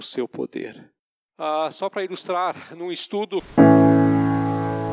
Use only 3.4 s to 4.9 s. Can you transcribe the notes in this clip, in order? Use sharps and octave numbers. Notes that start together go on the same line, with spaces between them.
A2 E3 C#4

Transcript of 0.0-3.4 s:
seu poder. Ah, só para ilustrar, num estudo